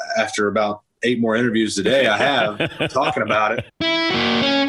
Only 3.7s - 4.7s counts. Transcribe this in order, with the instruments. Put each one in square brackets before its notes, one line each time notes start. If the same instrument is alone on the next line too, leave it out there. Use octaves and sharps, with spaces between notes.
[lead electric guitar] E4
A#3 F#4
C#4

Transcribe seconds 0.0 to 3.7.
after about eight more interviews today I have talking about it.